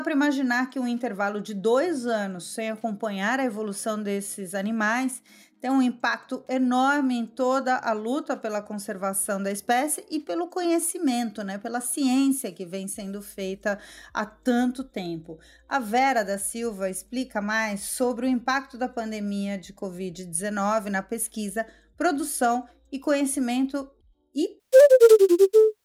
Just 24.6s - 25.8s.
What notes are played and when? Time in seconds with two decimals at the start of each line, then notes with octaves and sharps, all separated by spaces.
24.73 C5
24.80 D5
24.90 C5
25.00 A#4
25.10 A4
25.20 G4
25.29 F4
25.39 G4
25.54 A4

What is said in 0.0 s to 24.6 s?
para imaginar que um intervalo de dois anos sem acompanhar a evolução desses animais tem um impacto enorme em toda a luta pela conservação da espécie e pelo conhecimento, né, pela ciência que vem sendo feita há tanto tempo. A Vera da Silva explica mais sobre o impacto da pandemia de Covid-19 na pesquisa, produção e conhecimento e